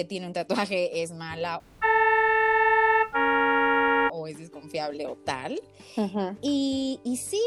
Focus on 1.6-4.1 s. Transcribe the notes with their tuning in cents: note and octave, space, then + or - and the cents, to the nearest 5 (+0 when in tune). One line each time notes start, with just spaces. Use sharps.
A4 +0 A5 +35
C#4 +0 A#4 +0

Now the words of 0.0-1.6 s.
tiene un tatuaje es mala